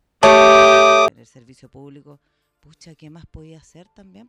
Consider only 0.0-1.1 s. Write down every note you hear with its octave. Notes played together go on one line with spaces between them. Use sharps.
A3 G4 C#5 A5 D6 D#6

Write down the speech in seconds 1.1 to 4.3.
en el servicio público, pucha, ¿qué más podía hacer también?